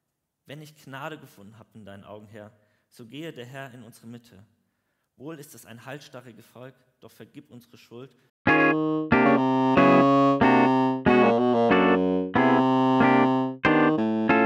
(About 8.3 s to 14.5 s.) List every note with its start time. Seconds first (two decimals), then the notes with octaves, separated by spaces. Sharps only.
8.47 D#3 C#4 F4 G#4 C#5
9.12 C3 A#3 D4 G4
9.25 C#3
9.37 C3
9.76 C#3 F#3 B3 E4 G#4
10.41 C3 A#3 D4 F#4
11.06 B2 G#3 C#4 F#4
11.23 A#2
11.38 B2
11.54 A#2
11.70 F#2 A#3 D4 F#4 A4 D5
12.35 C3 B3 E4 G#4
13.00 A#3 D4 G4
13.65 D#3 B3 D4 G4 C5
13.98 A2
14.29 A2 C#4 F4 A4